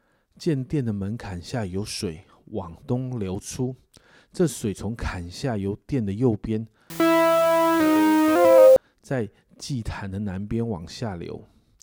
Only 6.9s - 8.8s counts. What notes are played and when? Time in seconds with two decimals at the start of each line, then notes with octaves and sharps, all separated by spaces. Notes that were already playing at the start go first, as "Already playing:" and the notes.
Already playing: E3
7.00 E4
7.80 F#3 D#4
7.95 G#3
8.28 C4
8.35 F4
8.44 C4 E4
8.58 D#4